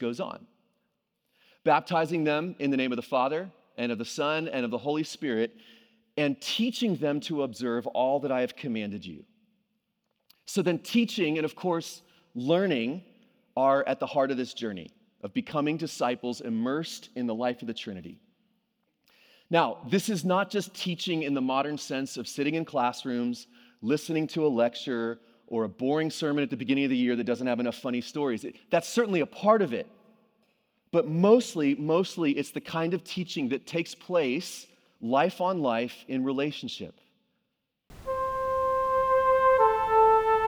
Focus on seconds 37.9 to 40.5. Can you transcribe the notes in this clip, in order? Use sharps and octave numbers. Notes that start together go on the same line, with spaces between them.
C5
A4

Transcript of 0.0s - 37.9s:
goes on, baptizing them in the name of the Father and of the Son and of the Holy Spirit, and teaching them to observe all that I have commanded you. So then, teaching and, of course, learning are at the heart of this journey of becoming disciples immersed in the life of the Trinity. Now, this is not just teaching in the modern sense of sitting in classrooms, listening to a lecture, or a boring sermon at the beginning of the year that doesn't have enough funny stories. That's certainly a part of it. But mostly, mostly, it's the kind of teaching that takes place life on life in relationship.